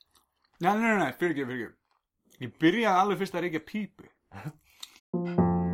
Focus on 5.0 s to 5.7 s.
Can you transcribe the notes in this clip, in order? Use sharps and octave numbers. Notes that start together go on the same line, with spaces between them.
F3
F2